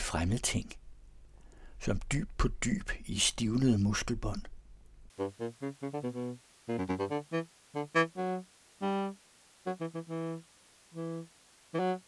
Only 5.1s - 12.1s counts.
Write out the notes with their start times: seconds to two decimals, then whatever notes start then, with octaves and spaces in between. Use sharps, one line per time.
5.19 G2
5.40 A#2
5.62 C#3
5.82 C#3
5.93 D3
6.03 B2
6.15 B2
6.68 A#2
6.78 F#2
6.89 F#2
6.99 G2
7.10 D3
7.32 E3
7.75 D3
7.95 E3
8.17 F#3
8.82 G3
9.66 F#3
9.80 E3
9.95 E3
10.09 E3
10.94 E3
11.74 E3
11.79 F#3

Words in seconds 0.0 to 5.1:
fremmed ting. Som dyb på dyb i stivnede muskelbånd.